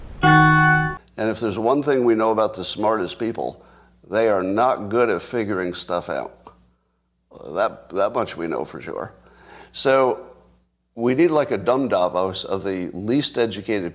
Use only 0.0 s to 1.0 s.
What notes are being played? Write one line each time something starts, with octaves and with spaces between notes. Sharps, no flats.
D#3 F#4 F#5 G5 A6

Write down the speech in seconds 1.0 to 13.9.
And if there's one thing we know about the smartest people, they are not good at figuring stuff out. That, that much we know for sure. So we need like a dumb Davos of the least educated